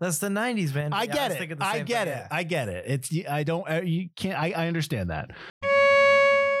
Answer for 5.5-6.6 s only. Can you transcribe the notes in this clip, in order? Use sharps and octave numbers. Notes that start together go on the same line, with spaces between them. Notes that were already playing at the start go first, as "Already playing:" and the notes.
C#5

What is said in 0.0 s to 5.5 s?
That's the '90s, man. I get was it. the I get thing, it. yeah. I get it. It's I don't uh, you can't. I, I understand that.